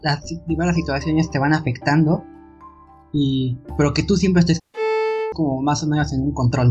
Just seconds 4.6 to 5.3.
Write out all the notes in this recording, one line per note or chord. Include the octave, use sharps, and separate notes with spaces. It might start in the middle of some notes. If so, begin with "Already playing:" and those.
A4